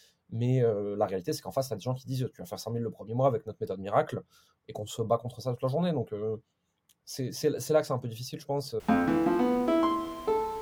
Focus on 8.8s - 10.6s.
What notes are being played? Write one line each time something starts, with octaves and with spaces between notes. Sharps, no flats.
F2
E3
F3
B3
E4
C6
A4